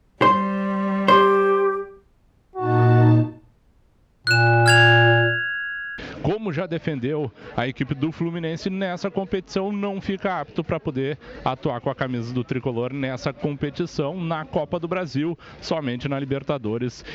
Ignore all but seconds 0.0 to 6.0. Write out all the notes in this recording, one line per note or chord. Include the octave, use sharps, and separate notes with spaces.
G3 C5
G4 C5
A#2 D#4 F#4 A5
A#2 F#6 E7
F6 G#6 F7